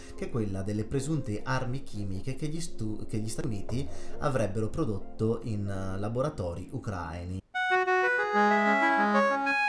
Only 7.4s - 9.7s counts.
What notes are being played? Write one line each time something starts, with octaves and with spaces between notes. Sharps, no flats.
F#5
F#4
F#4
B4
G#4
G#3
E5
C#4
E4
G#3
C#5
C#4
G#5